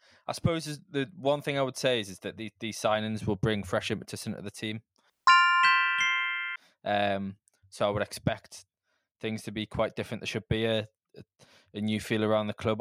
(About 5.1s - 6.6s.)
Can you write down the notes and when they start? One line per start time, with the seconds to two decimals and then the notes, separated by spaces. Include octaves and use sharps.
5.27 C6 F6 A6 D7 F7
5.63 G6 B6 E7 G7
5.98 C7 G7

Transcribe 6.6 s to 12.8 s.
Um, so I would expect things to be quite different. There should be a, a, new feel around the club.